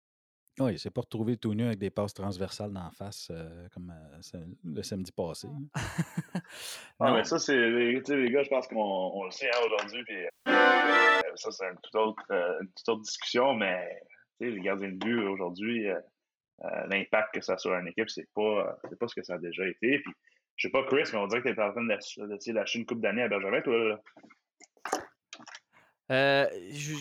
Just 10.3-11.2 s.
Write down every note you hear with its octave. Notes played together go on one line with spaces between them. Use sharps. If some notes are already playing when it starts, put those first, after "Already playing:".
C4 D4 F4 B4 F#5
D4 A#4 E5 A5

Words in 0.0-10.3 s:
Oui, il s'est pas retrouvé tout nu avec des passes transversales d'en face euh, comme le samedi passé. ah, mais ça, c'est les, les gars, je pense qu'on le sait hein, aujourd'hui, puis